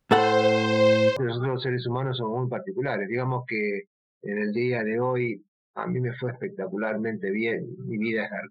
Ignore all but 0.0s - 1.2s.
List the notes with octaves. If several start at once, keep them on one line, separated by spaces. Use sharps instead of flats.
A2 A4 C5 F#5